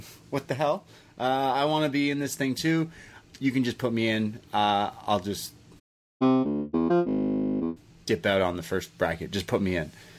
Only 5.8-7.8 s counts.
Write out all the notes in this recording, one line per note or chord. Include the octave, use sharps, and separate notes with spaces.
C3
D2
E2
F3
G#1
E2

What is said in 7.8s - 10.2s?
dip out on the first bracket. Just put me in."